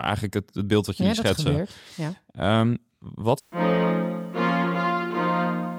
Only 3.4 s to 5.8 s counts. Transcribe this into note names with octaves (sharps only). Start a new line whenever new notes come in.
F3 A3 C#4 D#4
F3 A#3 C#4 F4
F4
F3 A#3 D#4 F4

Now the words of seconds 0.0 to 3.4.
eigenlijk het, het beeld wat jullie ja, schetsen. Ja. Um, wat